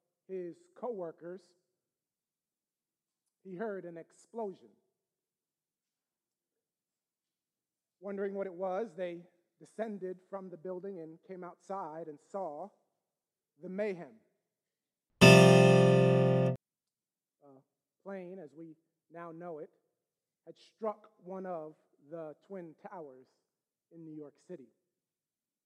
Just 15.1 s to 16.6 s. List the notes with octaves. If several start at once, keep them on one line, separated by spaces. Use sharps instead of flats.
C3 F3 G3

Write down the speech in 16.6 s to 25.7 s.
A plane, as we now know it, had struck one of the Twin Towers in New York City.